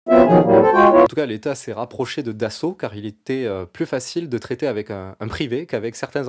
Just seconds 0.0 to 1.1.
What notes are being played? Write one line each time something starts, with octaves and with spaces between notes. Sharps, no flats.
F#3 B3 C4 F4 E5
B2 D#3 F3 F#3 G#4
A2 F#3 G3 A#3
C4 A4
G#3 F4 F#4 G5
B3 E4 F4 C#5